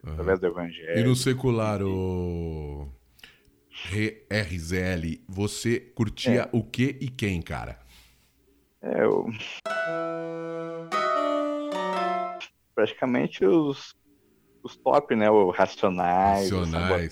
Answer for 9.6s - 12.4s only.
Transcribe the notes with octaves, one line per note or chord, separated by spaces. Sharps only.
E5 F#5
E3
F#4 D#5 E5
D4
F#3 D5 A#5
F4 E5